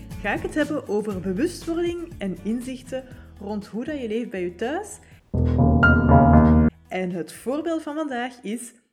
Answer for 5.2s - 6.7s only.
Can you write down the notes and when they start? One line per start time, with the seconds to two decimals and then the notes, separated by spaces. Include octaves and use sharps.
5.34 E1
5.58 D#2 C#3
5.83 E1 F6
6.08 D#2 C#3
6.33 D#2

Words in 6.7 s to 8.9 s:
En het voorbeeld van vandaag is